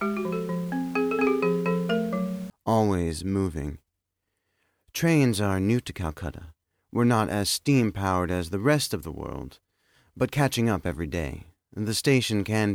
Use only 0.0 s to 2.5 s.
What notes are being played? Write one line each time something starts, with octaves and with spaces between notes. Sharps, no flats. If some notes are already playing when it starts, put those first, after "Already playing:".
G#3 G4
F#4
F3
A4
F3
C4
C4 G#4
A4
C4 G#4
G4
F3 G#4
F3 A4
A3 A#4
F#3